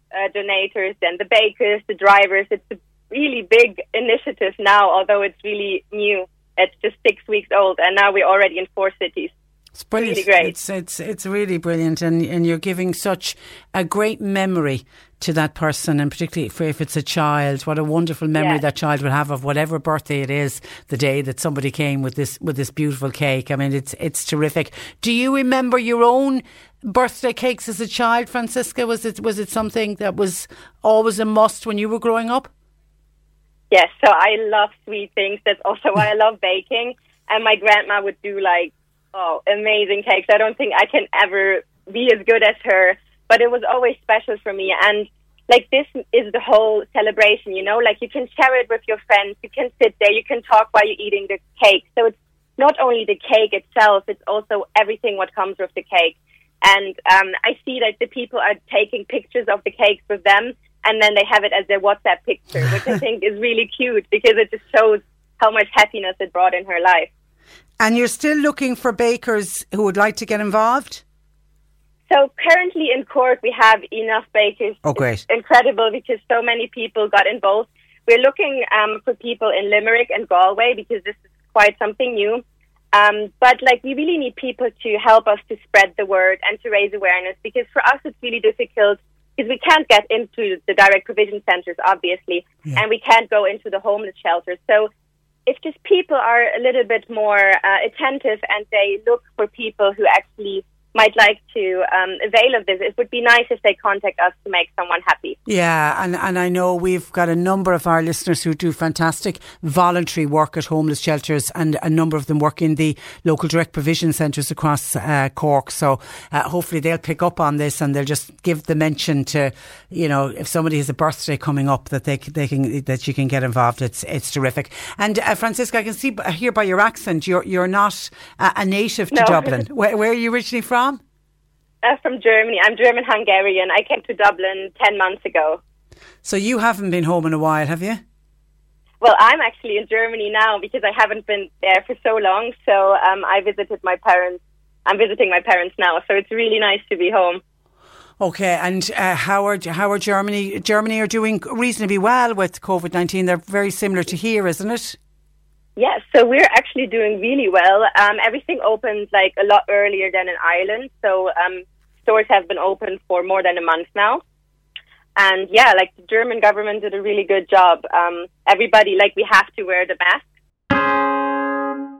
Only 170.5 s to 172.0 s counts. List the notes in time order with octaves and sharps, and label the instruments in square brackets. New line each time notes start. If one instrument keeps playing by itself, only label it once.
[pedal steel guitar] C#4 G#4 C5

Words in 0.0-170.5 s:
uh, donators, and the bakers, the drivers. It's a really big initiative now, although it's really new. It's just six weeks old, and now we're already in four cities. It's brilliant. Really great. It's it's it's really brilliant, and and you're giving such a great memory to that person, and particularly for if it's a child, what a wonderful memory Yeah. that child will have of whatever birthday it is, the day that somebody came with this with this beautiful cake. I mean, it's it's terrific. Do you remember your own birthday cakes as a child, Francisca? Was it was it something that was always a must when you were growing up? Yes, so I love sweet things. That's also why I love baking. And my grandma would do like, oh, amazing cakes. I don't think I can ever be as good as her, but it was always special for me. And like this is the whole celebration, you know, like you can share it with your friends. You can sit there, you can talk while you're eating the cake. So it's not only the cake itself, it's also everything what comes with the cake. And um, I see that the people are taking pictures of the cakes with them, and then they have it as their WhatsApp picture, which I think is really cute because it just shows how much happiness it brought in her life. And you're still looking for bakers who would like to get involved. So currently in Cork, we have enough bakers. Oh, great. It's incredible because so many people got involved. We're looking um, for people in Limerick and Galway because this is quite something new. Um, but like we really need people to help us to spread the word and to raise awareness because for us it's really difficult because we can't get into the direct provision centres obviously and we can't go into the homeless shelters. So if just people are a little bit more uh, attentive and they look for people who actually might like to um, avail of this, it would be nice if they contact us to make someone happy. Yeah, and, and I know we've got a number of our listeners who do fantastic voluntary work at homeless shelters, and a number of them work in the local direct provision centres across uh, Cork. So uh, hopefully they'll pick up on this and they'll just give the mention to, you know, if somebody has a birthday coming up, that they they can that you can get involved. It's it's terrific. And uh, Francisca, I can see hear by your accent you're you're not uh, a native to No. Dublin. Where, where are you originally from? Uh, from Germany. I'm German Hungarian. I came to Dublin 10 months ago. So you haven't been home in a while, have you? Well, I'm actually in Germany now because I haven't been there for so long. So um, I visited my parents. I'm visiting my parents now. So it's really nice to be home. Okay, and uh, how are how are Germany? Germany are doing reasonably well with COVID nineteen. They're very similar to here, isn't it? Yes, so we're actually doing really well. Um, everything opened like a lot earlier than in Ireland. So um, stores have been open for more than a month now. And yeah, like the German government did a really good job. Um, everybody, like, we have to wear the mask,